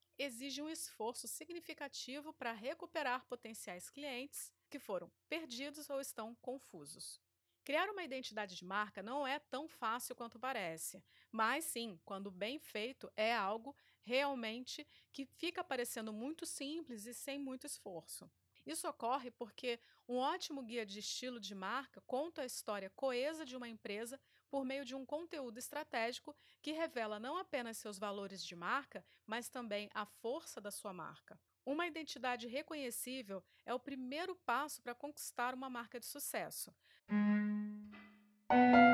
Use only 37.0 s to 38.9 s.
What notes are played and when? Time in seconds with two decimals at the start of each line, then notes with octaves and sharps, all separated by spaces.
37.10 G#3
38.50 B3 F#5
38.73 F5